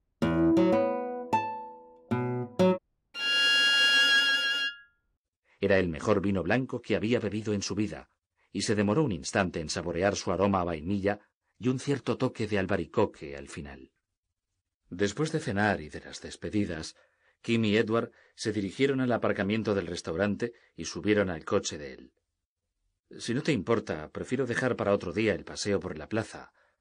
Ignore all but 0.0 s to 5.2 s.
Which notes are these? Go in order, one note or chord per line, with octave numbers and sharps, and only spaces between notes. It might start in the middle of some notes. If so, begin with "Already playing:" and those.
E2
F#3
B3
A5
B2
F#3
F6 G#6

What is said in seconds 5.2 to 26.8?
Era el mejor vino blanco que había bebido en su vida, y se demoró un instante en saborear su aroma a vainilla y un cierto toque de albaricoque al final. Después de cenar y de las despedidas, Kim y Edward se dirigieron al aparcamiento del restaurante y subieron al coche de él. Si no te importa, prefiero dejar para otro día el paseo por la plaza,